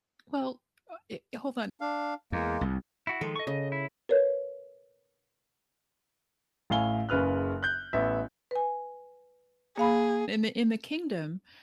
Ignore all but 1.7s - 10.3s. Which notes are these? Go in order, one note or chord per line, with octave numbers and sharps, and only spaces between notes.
D4 F5
E2 G#3 A#3
C2
E4 F#4
D#3 F3 G#3 A4
D#5 C#6
C#3 D#5
E4
A#4 B4 C#5
A1 A2 F5 G#5 G7
F#1 C#3 B4 F6 F#6
F#6 G6
A1 B3 E5
B4 G#5
A#3 G#4 F5 B5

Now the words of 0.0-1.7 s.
Well, uh, it- hold on.